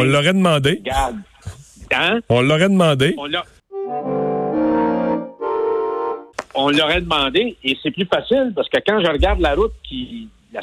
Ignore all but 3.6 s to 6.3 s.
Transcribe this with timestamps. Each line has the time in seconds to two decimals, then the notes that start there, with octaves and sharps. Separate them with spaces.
3.72 G4
3.86 D3 B3
4.02 D3 E3 G3 C4
4.51 F3 A#3 C#4 D#4 A#4 D5
5.41 D4 F4 G4 A4 A#4